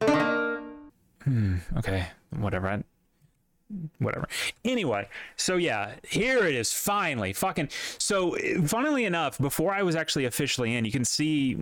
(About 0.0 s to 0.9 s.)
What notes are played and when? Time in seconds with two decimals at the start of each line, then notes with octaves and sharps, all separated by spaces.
0.01 A3
0.07 D4
0.14 D#3
0.20 A#3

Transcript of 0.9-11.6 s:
Hmm. Okay. Whatever. I, whatever. Anyway, so yeah, here it is. Finally, fucking. So, funnily enough, before I was actually officially in, you can see.